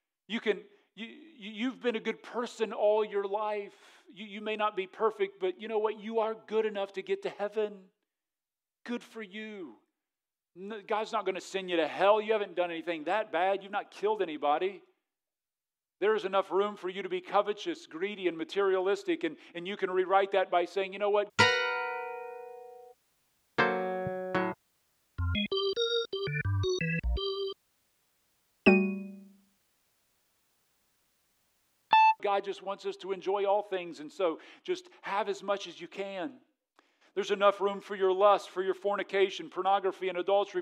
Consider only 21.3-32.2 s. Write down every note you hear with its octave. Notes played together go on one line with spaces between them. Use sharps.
A#4 B4 F#5 A#5
F#3 A#3 A4 C5
A2 F#3
F2
G#3
G4
A#4
G4
D3
G2
F#4
E3
A#1
G4
G3 A3 F#4 D#7
A5